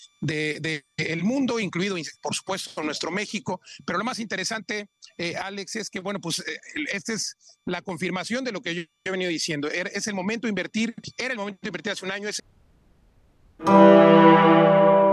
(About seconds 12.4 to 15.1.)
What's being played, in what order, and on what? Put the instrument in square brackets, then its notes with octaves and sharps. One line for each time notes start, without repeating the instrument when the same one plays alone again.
[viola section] E3 [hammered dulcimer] G3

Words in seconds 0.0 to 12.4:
de, el mundo, incluido, por supuesto, nuestro México. Pero lo más interesante, eh, Alex, es que, bueno, pues eh, esta es la confirmación de lo que yo he venido diciendo. Er, es el momento de invertir, era el momento de invertir hace un año, es